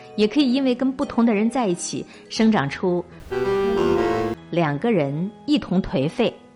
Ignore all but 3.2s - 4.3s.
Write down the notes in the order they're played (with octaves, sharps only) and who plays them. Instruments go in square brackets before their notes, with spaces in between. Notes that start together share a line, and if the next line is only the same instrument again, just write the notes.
[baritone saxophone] B2 [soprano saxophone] G4
[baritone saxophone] G3
[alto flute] A#3
[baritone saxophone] E2 [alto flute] F4
[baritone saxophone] A2 [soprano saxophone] A#3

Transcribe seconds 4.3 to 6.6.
两个人一同颓废，